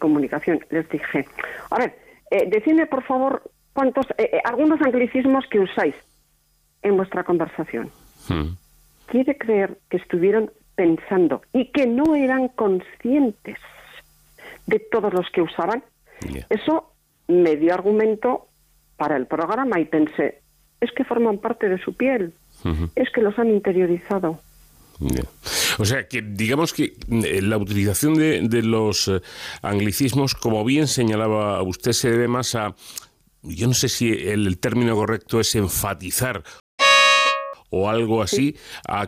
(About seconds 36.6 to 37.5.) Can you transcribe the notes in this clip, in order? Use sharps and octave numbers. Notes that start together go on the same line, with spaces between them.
C#5 D#5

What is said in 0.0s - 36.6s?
comunicación, les dije, a ver, eh, decidme por favor cuántos, eh, algunos anglicismos que usáis en vuestra conversación. Hmm. Quiere creer que estuvieron pensando y que no eran conscientes de todos los que usaban. Eso me dio argumento para el programa y pensé, es que forman parte de su piel, es que los han interiorizado. O sea, que digamos que eh, la utilización de, de los eh, anglicismos, como bien señalaba usted, se debe más a, yo no sé si el, el término correcto es enfatizar